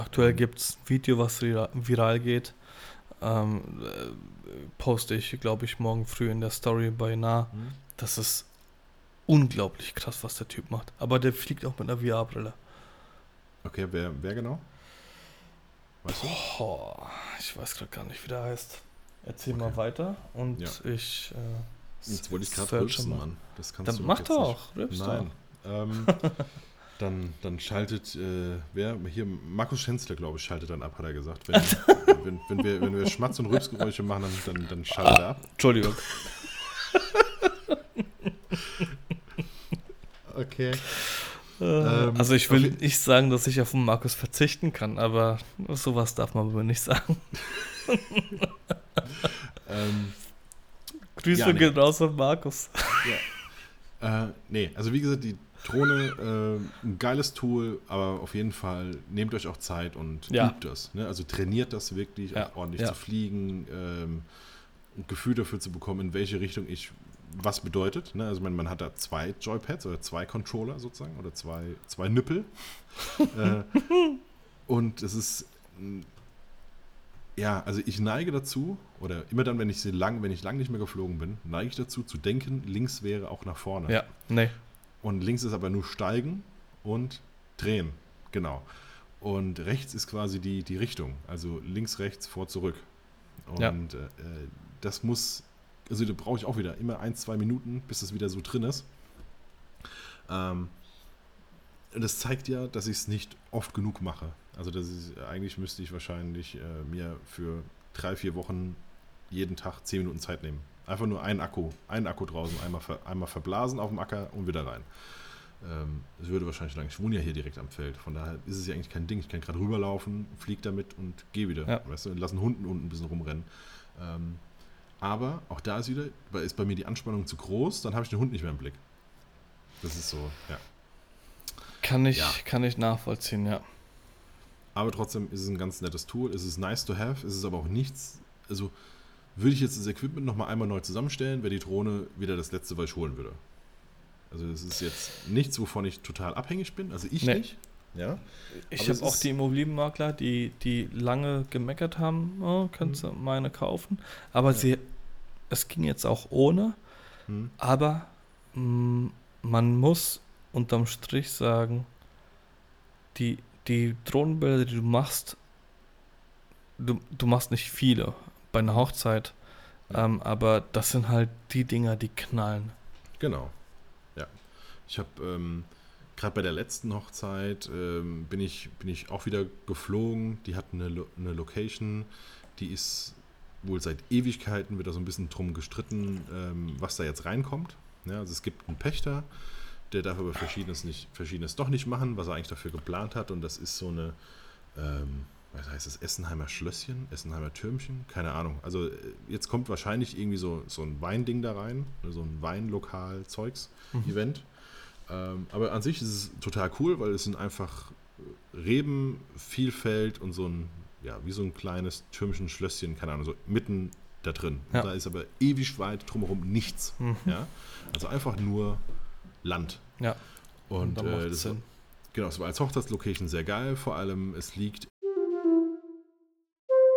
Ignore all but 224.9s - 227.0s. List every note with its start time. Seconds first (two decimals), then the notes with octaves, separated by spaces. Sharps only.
225.03 G4
225.16 F4
225.30 F4
225.44 E4
226.70 C5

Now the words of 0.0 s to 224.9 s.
aktuell gibt es ein Video, was viral geht. Ähm, äh, poste ich, glaube ich, morgen früh in der Story bei Nah. Mhm. Das ist unglaublich krass, was der Typ macht. Aber der fliegt auch mit einer VR-Brille. Okay, wer, wer genau? Weißt du? Boah, ich weiß gerade gar nicht, wie der heißt. Erzähl okay. mal weiter und ja. ich. Äh, jetzt wollte ich gerade rülpsen, Mann. Das kannst dann du mach doch, rülpst Nein. Ähm, dann, dann schaltet, äh, wer, hier, Markus Schänzler, glaube ich, schaltet dann ab, hat er gesagt. Wenn, wenn, wenn, wir, wenn wir Schmatz- und Rülpsgeräusche machen, dann, dann, dann schaltet er ab. Entschuldigung. okay. Ähm, also ich will nicht sagen, dass ich auf den Markus verzichten kann, aber sowas darf man aber nicht sagen. ähm, Grüße ja, nee. gehen raus an Markus. Ja. Äh, nee, also wie gesagt, die Drohne, äh, ein geiles Tool, aber auf jeden Fall nehmt euch auch Zeit und ja. übt das. Ne? Also trainiert das wirklich, ja. ordentlich zu fliegen, ähm, ein Gefühl dafür zu bekommen, in welche Richtung ich was bedeutet. Ne? Also man, man hat da zwei Joypads oder zwei Controller sozusagen oder zwei, zwei Nüppel. äh, und es ist ja, also ich neige dazu, oder immer dann, wenn ich sie lang, wenn ich lang nicht mehr geflogen bin, neige ich dazu zu denken, links wäre auch nach vorne. Ja, nee. Und links ist aber nur steigen und drehen. Genau. Und rechts ist quasi die, die Richtung. Also links, rechts, vor, zurück. Und ja. äh, das muss also da brauche ich auch wieder immer ein, zwei Minuten, bis es wieder so drin ist. Ähm, das zeigt ja, dass ich es nicht oft genug mache. Also das ist, eigentlich müsste ich wahrscheinlich äh, mir für drei, vier Wochen jeden Tag zehn Minuten Zeit nehmen. Einfach nur einen Akku, einen Akku draußen, einmal, ver, einmal verblasen auf dem Acker und wieder rein. Ähm, das würde wahrscheinlich lang. Ich wohne ja hier direkt am Feld, von daher ist es ja eigentlich kein Ding. Ich kann gerade rüberlaufen, fliege damit und gehe wieder. Ja. Weißt du, lassen Hunden unten ein bisschen rumrennen. Ähm, aber auch da ist wieder, ist bei mir die Anspannung zu groß, dann habe ich den Hund nicht mehr im Blick. Das ist so, ja. Kann ich, ja. kann ich nachvollziehen, ja. Aber trotzdem ist es ein ganz nettes Tool. Es ist nice to have, es ist aber auch nichts. Also würde ich jetzt das Equipment nochmal einmal neu zusammenstellen, wäre die Drohne wieder das letzte, was ich holen würde. Also es ist jetzt nichts, wovon ich total abhängig bin. Also ich nee. nicht. Ja. Ich habe auch die Immobilienmakler, die, die lange gemeckert haben, oh, kannst mhm. du meine kaufen. Aber ja. sie, es ging jetzt auch ohne. Mhm. Aber mh, mm, man muss unterm Strich sagen, die, die Drohnenbilder, die du machst, du, du machst nicht viele bei einer Hochzeit, ja. ähm, aber das sind halt die Dinger, die knallen. Genau. Ja. Ich habe ähm, gerade bei der letzten Hochzeit ähm, bin, ich, bin ich auch wieder geflogen. Die hat eine, Lo eine Location, die ist wohl seit Ewigkeiten wieder so ein bisschen drum gestritten, ähm, was da jetzt reinkommt. Ja, also es gibt einen Pächter, der darf aber Verschiedenes, nicht, Verschiedenes doch nicht machen, was er eigentlich dafür geplant hat. Und das ist so eine, ähm, was heißt das, Essenheimer Schlösschen, Essenheimer Türmchen, keine Ahnung. Also äh, jetzt kommt wahrscheinlich irgendwie so, so ein Weinding da rein, so ein Weinlokal-Zeugs-Event. Mhm. Ähm, aber an sich ist es total cool, weil es sind einfach Reben, Vielfalt und so ein, ja, wie so ein kleines Türmchen, Schlösschen, keine Ahnung, so mitten da drin. Ja. Da ist aber ewig weit drumherum nichts. Mhm. Ja? Also einfach nur Land. Ja. Und, und äh, das, Sinn. Genau, es war als Hochzeitslocation sehr geil. Vor allem, es liegt